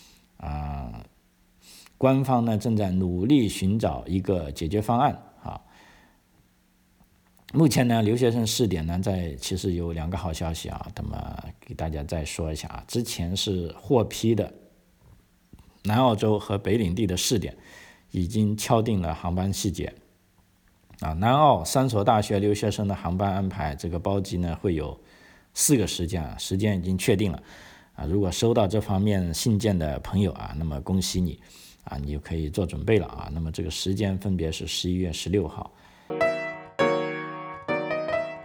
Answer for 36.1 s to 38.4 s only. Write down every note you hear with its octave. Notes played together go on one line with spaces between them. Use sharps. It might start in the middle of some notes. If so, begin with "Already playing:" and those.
Already playing: D#3 F#3 A#3
E5
D#3 F#3 A#3 C#5
D#3 F#3 A#3 D5
D#5
D#5
E5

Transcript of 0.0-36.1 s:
啊，官方呢正在努力寻找一个解决方案啊。目前呢，留学生试点呢，在其实有两个好消息啊，那么给大家再说一下啊。之前是获批的南澳洲和北领地的试点，已经敲定了航班细节啊。南澳三所大学留学生的航班安排，这个包机呢会有四个时间啊，时间已经确定了啊。如果收到这方面信件的朋友啊，那么恭喜你啊，你就可以做准备了啊。那么这个时间分别是十一月十六号。